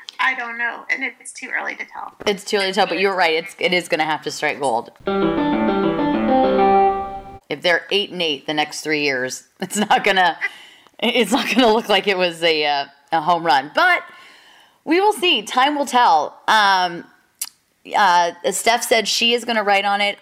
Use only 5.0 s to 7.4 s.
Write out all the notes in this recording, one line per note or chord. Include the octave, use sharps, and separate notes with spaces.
G3
E3
D4
A2
G3
E3
D4
A2
C4
G3
G4